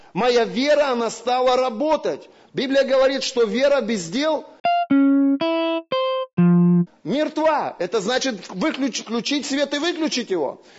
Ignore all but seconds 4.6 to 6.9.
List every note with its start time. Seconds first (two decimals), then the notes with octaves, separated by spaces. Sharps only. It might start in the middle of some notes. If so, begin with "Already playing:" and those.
4.65 F5
4.91 C#4
5.41 E4
5.92 C5
6.38 F3